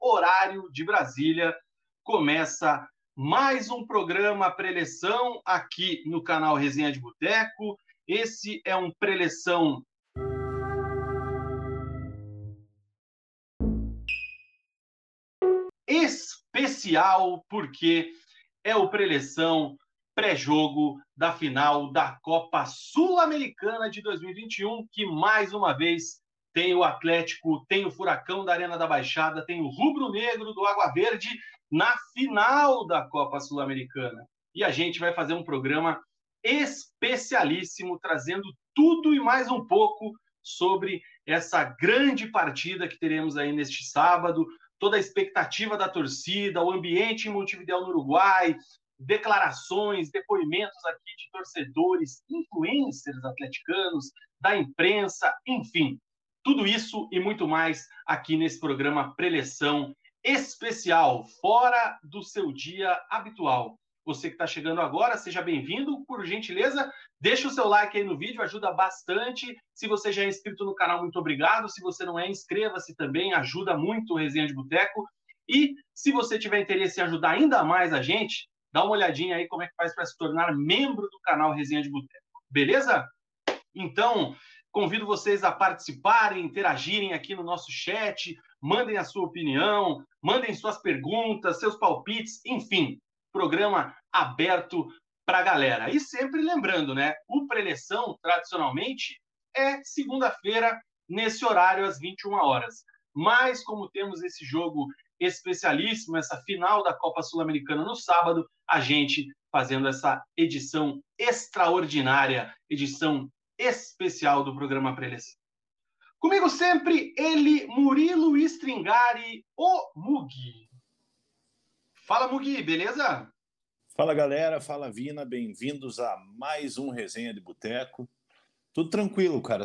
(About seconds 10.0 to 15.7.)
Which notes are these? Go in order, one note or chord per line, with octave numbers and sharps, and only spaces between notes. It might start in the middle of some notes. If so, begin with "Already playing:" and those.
D#2 G#2 C3 G4 E5
A1
D#7
F#4